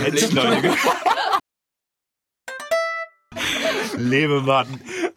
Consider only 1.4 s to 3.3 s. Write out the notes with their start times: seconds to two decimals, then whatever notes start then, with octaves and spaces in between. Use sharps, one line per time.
2.48 C5
2.60 D5
2.71 E5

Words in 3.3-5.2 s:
Lebemann.